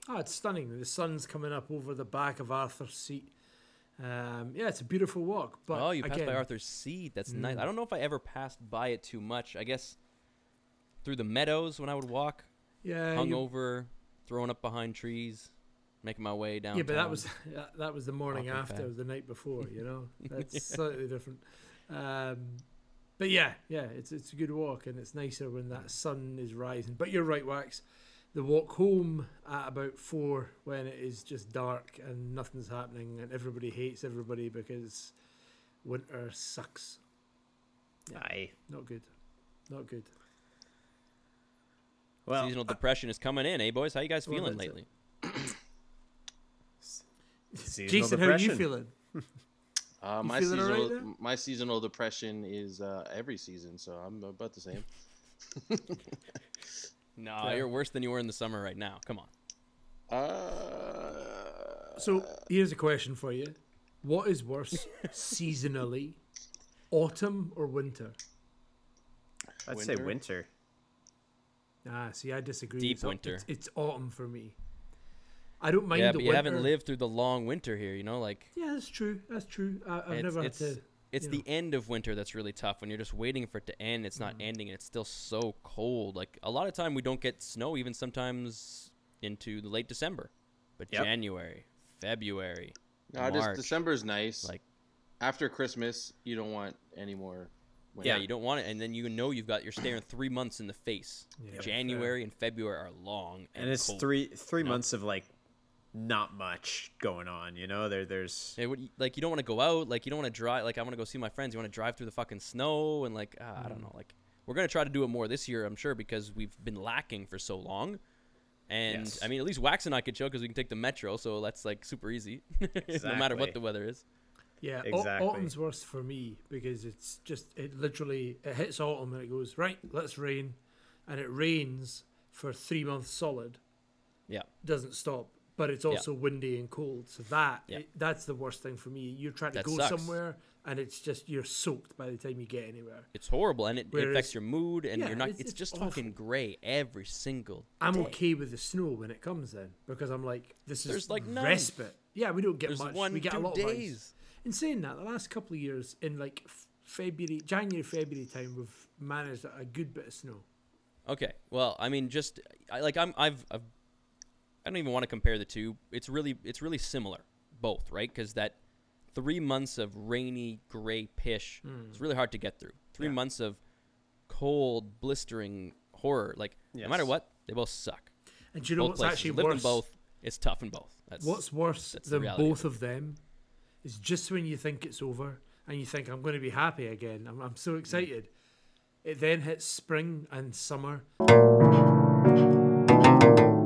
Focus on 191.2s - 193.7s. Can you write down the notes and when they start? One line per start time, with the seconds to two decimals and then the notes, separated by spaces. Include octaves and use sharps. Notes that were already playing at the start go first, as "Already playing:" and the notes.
Already playing: F#3 A3 C#4 E4
191.28 A#2
191.60 C#3 E3 A3 D4
192.24 D3 F#3 A#3 D4 F#4
192.88 B2 D#3 F#3 A3 D4 F4
193.04 C3
193.21 A#2
193.37 A2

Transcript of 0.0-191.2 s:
oh, it's stunning. The sun's coming up over the back of Arthur's seat. Um, yeah, it's a beautiful walk. But oh, you passed again, by Arthur's Seat. That's nice. Mm. I don't know if I ever passed by it too much. I guess through the meadows when I would walk, Yeah, hung you- over, thrown up behind trees, making my way down. yeah, but that was that, was the morning Walking after, the night before. You know, that's slightly different. Um, but yeah, yeah, it's it's a good walk, and it's nicer when that sun is rising. But you're right, Wax. The walk home at about four, when it is just dark and nothing's happening, and everybody hates everybody because winter sucks. Yeah. Aye. Not good. Not good. Well, seasonal depression is coming in, eh, boys? How you guys Well, feeling lately? seasonal Jason, how are you feeling? Uh, You my feeling seasonal there? my seasonal depression is uh, every season, so I'm about the same. No, Yeah. you're worse than you were in the summer right now. Come on. Uh, So here's a question for you: What is worse, seasonally, autumn or winter? I'd say Winter? winter. Ah, see, I disagree. Deep It's au- winter. It's, it's autumn for me. I don't mind yeah, the but you winter. haven't lived through the long winter here. You know, like Yeah, that's true. That's true. I, I've it's never it's, had to. It's you the end of winter that's really tough when you're just waiting for it to end. It's not mm-hmm. ending, and it's still so cold. Like a lot of time we don't get snow, even sometimes into the late December, but Yep. January, February, No, just March, December's nice. like after Christmas, you don't want any more. winter. yeah, you don't want it, and then you know you've got you're staring three months in the face. Yeah, January and February are long, and, and it's cold. three three No. months of like not much going on. You know, there there's It would, like you don't want to go out, like you don't want to drive. Like I want to go see my friends. You want to drive through the fucking snow and like ah, I don't know. Like we're gonna try to do it more this year, I'm sure, because we've been lacking for so long. And Yes. I mean, at least Wax and I could chill because we can take the metro, so that's like super easy, no matter what the weather is. Yeah, au- Exactly. autumn's worse for me because it's just it literally it hits autumn and it goes right. Let's rain, and it rains for three months solid. Yeah, Doesn't stop, but it's Yeah. also windy and cold. So that Yeah. it- that's the worst thing for me. You're trying to That go sucks. somewhere and it's just you're soaked by the time you get anywhere. it's horrible, and it, it affects your mood, and yeah, you're not. it's- It's, it's just awful. fucking gray every single. I'm day. okay with the snow when it comes then because I'm like this is There's, like, none. respite. Yeah, we don't get There's much. one, we get a lot days. of ice. In saying that, the last couple of years in like February, January, February time, we've managed a good bit of snow. Okay. Well, I mean, just I, like I'm, I've, I've, I don't even want to compare the two. It's really, it's really similar, both, right? Because that three months of rainy, gray pish is really hard to get through. Three Yeah. months of cold, blistering horror. Like no matter what, they both suck. And do you know both what's places. actually worse? both. It's tough in both. That's What's worse than both of them is just when you think it's over and you think I'm going to be happy again. I'm, I'm Mm. so excited. It then hits spring and summer,